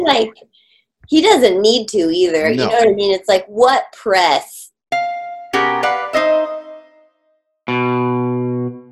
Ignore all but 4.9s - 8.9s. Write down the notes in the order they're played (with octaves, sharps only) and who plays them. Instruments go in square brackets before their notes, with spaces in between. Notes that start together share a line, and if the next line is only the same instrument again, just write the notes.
[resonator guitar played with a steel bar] F5
B2 C#4 G4 G#4 A#4 F#5
B4 D5 F5 F#5
D#4 C5 D#5 E5
[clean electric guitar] B2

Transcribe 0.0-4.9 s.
Like he doesn't need to either. You know what I mean? It's like what press?